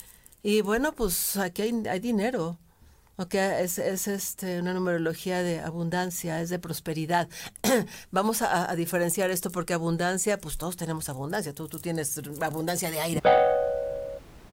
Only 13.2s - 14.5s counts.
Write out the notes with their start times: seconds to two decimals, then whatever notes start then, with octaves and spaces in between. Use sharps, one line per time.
13.25 B4 C#5 D#5 F#5 G5